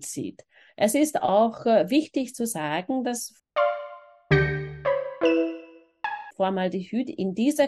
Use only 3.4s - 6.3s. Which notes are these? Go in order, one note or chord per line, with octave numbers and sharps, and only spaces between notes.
D5 F5 C6
D2 D3 G4 G6 A#6 C#7
C5 C#5 B5
E4 B4 E7
G#5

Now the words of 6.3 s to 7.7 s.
Formaldehyd in dieser